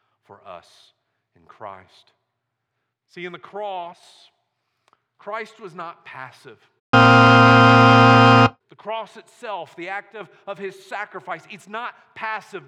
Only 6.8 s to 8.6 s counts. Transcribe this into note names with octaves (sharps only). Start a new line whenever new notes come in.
A#2 C4 F5 G5 D#6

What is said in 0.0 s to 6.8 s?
for us in Christ. See, in the cross, Christ was not passive.